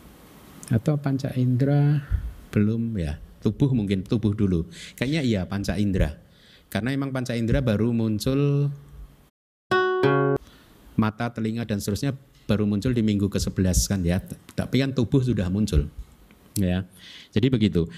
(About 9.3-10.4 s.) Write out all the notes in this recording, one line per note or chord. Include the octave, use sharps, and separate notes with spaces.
F#4
C#3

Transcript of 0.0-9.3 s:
Atau panca indera belum ya. Tubuh mungkin tubuh dulu. Kayaknya iya panca indera. Karena emang panca indera baru muncul